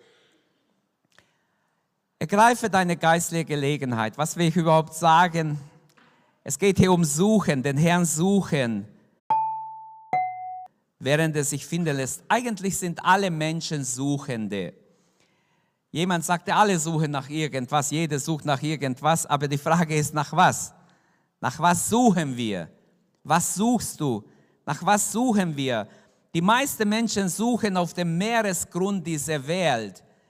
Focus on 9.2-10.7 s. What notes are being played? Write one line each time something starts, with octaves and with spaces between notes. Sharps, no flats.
A5
F#5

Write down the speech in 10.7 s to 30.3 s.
während er sich finden lässt. Eigentlich sind alle Menschen Suchende. Jemand sagte, alle suchen nach irgendwas, jeder sucht nach irgendwas, aber die Frage ist, nach was? Nach was suchen wir? Was suchst du? Nach was suchen wir? Die meisten Menschen suchen auf dem Meeresgrund dieser Welt